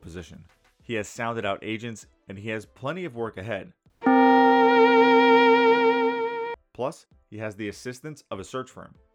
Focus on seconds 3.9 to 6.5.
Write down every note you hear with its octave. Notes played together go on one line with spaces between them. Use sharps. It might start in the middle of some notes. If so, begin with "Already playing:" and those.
C4 A#4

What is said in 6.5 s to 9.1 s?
Plus, he has the assistance of a search firm.